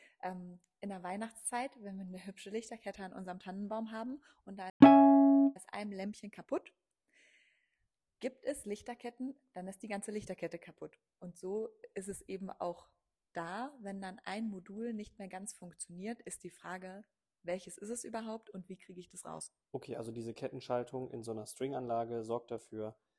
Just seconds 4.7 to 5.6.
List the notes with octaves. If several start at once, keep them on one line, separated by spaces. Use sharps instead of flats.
C#4 E5 G#5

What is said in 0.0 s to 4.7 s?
ähm, in der Weihnachtszeit, wenn wir eine hübsche Lichterkette an unserem Tannenbaum haben und da